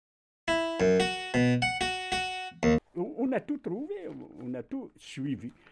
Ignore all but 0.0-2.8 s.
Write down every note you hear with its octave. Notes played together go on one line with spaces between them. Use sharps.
E4
F#2
F#4
B2
F#5
F#4
F#4
D#2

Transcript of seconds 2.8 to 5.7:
On a tout trouvé, on a tout suivi.